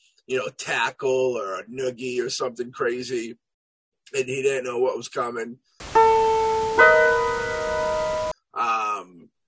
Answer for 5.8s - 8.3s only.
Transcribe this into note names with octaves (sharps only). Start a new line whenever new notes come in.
A4
A#4 B4 D#5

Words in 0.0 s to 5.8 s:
you know, tackle or a noogie or something crazy, and he didn't know what was coming.